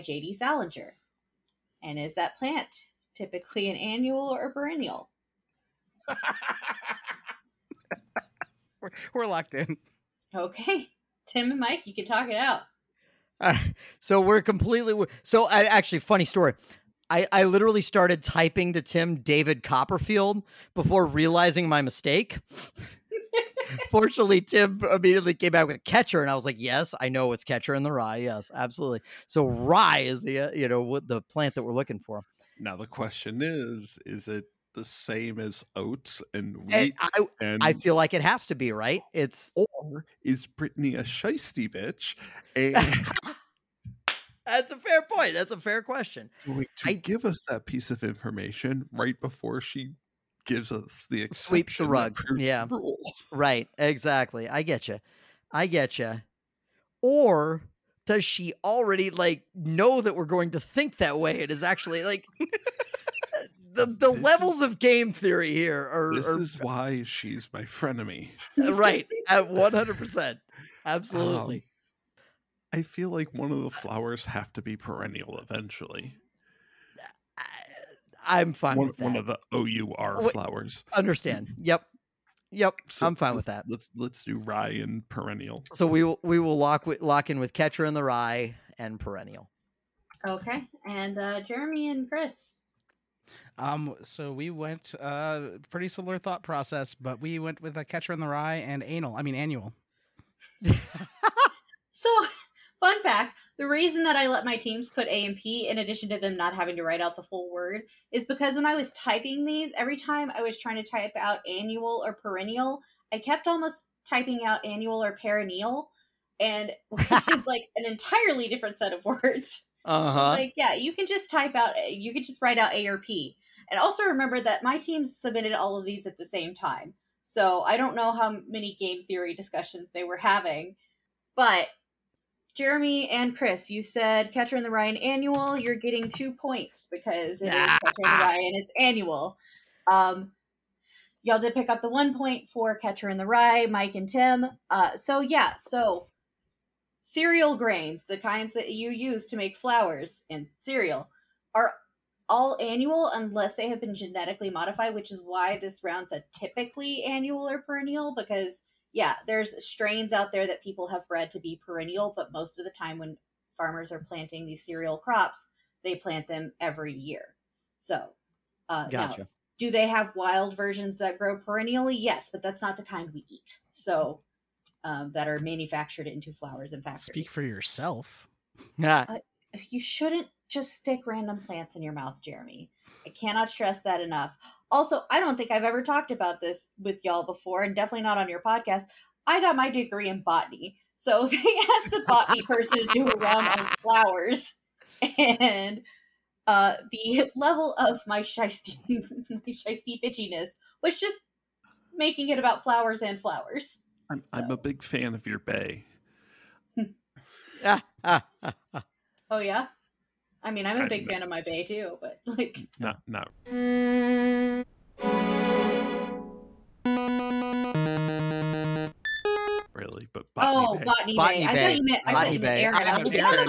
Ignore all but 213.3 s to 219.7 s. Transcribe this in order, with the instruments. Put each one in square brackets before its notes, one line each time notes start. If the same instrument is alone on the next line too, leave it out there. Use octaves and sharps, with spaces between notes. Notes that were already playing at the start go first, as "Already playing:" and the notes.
[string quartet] B3
[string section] F#3 G#3 A3 B3 C#4 B4
[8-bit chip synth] B3
D#3
A6
G#4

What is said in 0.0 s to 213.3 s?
J.D. Salinger? And is that plant typically an annual or perennial? We're, we're locked in. Okay. Tim and Mike, you can talk it out. Uh, so we're completely. So I actually, funny story. I, I literally started typing to Tim David Copperfield before realizing my mistake. Fortunately, Tim immediately came back with Catcher, and I was like, "Yes, I know it's Catcher in the Rye. Yes, absolutely." So rye is the uh, you know what the plant that we're looking for. Now the question is: Is it the same as oats and And wheat? I And, I feel like it has to be right. It's or is Brittany a shisty bitch? And that's a fair point. That's a fair question. going to I- give us that piece of information right before she gives us the Sweeps the rug. Yeah. rule. Right, exactly. I get you. I get you. Or does she already like know that we're going to think that way? It is actually like the the This levels of game theory here are, This are is why she's my frenemy. right at one hundred percent. Absolutely. Um, I feel like one of the flowers have to be perennial eventually. I, I'm fine One, with that. one of the OUR Wait. flowers. Understand? Yep. Yep. So I'm fine with that. Let's let's do rye and perennial. So we will we will lock with, lock in with catcher in the rye and perennial. Okay. And uh, Jeremy and Chris. Um, so we went uh pretty similar thought process, but we went with a catcher in the rye and anal. I mean annual. So, fun fact the reason that I let my teams put A and P, in addition to them not having to write out the full word, is because when I was typing these, every time I was trying to type out annual or perennial, I kept almost typing out annual or perennial, and which is like an entirely different set of words. Uh huh. Like, yeah, you can just type out, you can just write out A or P. And also remember that my teams submitted all of these at the same time. So I don't know how many game theory discussions they were having. But Jeremy and Chris, you said Catcher in the Rye annual. You're getting two points because it is. Catcher in the Rye and it's annual. Um, y'all did pick up the one point for Catcher in the Rye, Mike and Tim. Uh, so yeah, so cereal grains, the kinds that you use to make flours and cereal, are all annual unless they have been genetically modified, which is why this round's a typically annual or perennial because yeah, there's strains out there that people have bred to be perennial, but most of the time when farmers are planting these cereal crops, they plant them every year. So, uh, now, do they have wild versions that grow perennially? Yes, but that's not the kind we eat. So, um, that are manufactured into flowers and factories. Speak for yourself. Yeah. you shouldn't just stick random plants in your mouth, Jeremy. I cannot stress that enough. Also, I don't think I've ever talked about this with y'all before, and definitely not on your podcast. I got my degree in botany. So they asked the botany person to do a round on flowers. And uh, the level of my shisty, my shisty bitchiness was just making it about flowers and flowers. I'm, I'm a uh, big fan of your bay. Oh, yeah? I mean, I'm a I big admit- fan of my bay too, but like, Not not